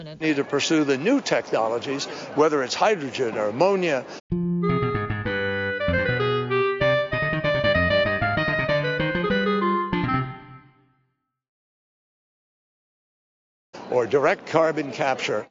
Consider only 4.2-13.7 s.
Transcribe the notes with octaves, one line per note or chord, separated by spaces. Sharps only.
F3
G#4
C3
B2
G#2
G#2
G2 B4
D5
F2
G2 C5
B2 B4
G#4
G4
C3 D5
B2 D#5
D3
D#3
D3 D5
C3
G2 D5
F2 D#5
G2 D5
G2 D#5
G#2 F5
D#3 D#5
D3 D#5
C3
D3 D5
B4
D#3 C5
F3
G#4
G3 B4
G#4
F4
F3 D4
B2
C4
C3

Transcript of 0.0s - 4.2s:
Need to pursue the new technologies, whether it's hydrogen or ammonia